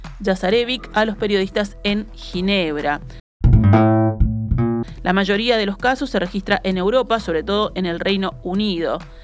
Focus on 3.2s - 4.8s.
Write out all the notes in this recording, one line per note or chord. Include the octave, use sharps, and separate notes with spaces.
A#2
A2
G2
A2
A2
C3
A#2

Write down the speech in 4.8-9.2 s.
La mayoría de los casos se registra en Europa, sobre todo en el Reino Unido.